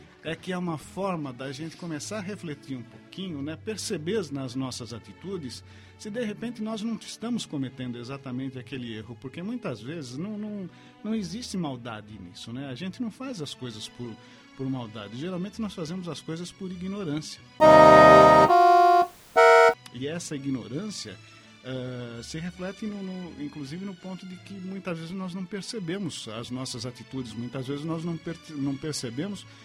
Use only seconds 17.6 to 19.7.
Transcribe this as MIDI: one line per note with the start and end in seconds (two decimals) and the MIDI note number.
17.61 18.44 39
17.61 18.44 48
17.61 18.44 55
17.61 18.44 63
17.61 18.44 75
17.61 18.44 82
18.48 19.01 65
18.48 19.01 66
19.37 19.68 70
19.37 19.68 76
19.37 19.68 78